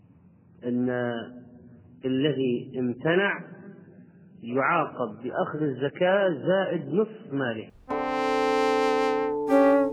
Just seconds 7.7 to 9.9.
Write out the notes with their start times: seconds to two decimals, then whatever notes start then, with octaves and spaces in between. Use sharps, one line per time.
7.90 D3 C4
9.49 C#4 G4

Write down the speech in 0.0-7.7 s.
أن الذي امتنع يعاقب بأخذ الزكاة زائد نصف ماله.